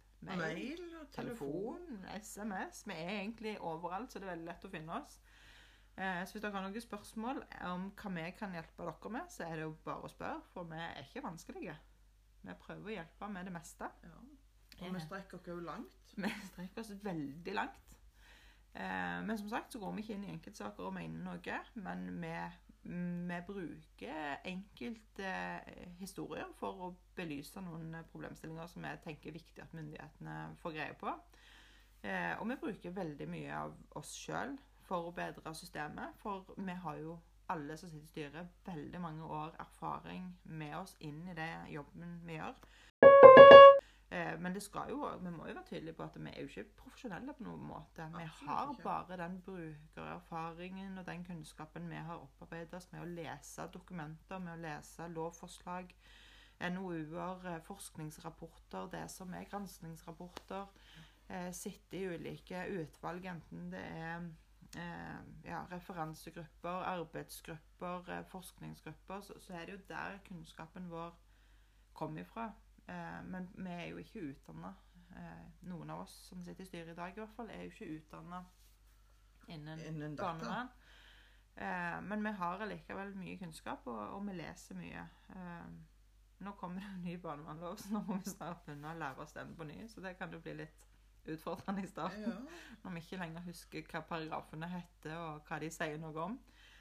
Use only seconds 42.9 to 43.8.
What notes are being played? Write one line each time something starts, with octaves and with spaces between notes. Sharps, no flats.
C#5
C5
C#5
C#5